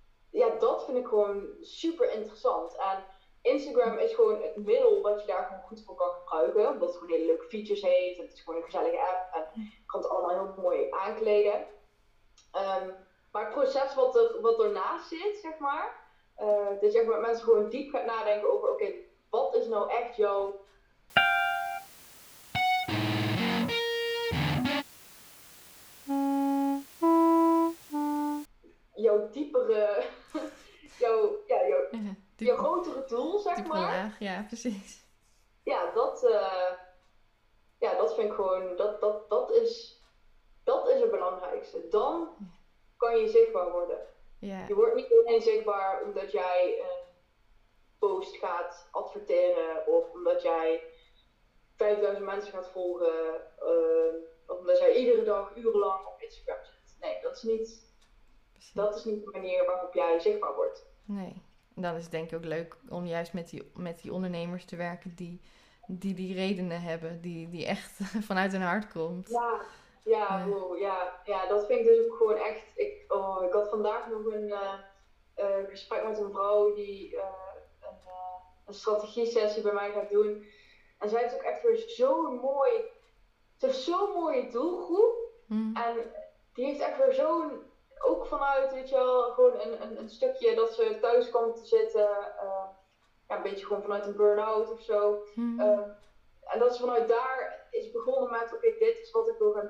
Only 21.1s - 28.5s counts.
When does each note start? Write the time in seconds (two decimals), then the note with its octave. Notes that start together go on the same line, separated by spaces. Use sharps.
21.17 F5 G5
22.56 F#5
22.89 A2 D#4
23.36 F#3 A#3
23.69 A#4
24.32 E2 D3
24.65 C#4 D4
26.08 C#4
27.02 E4
27.92 D4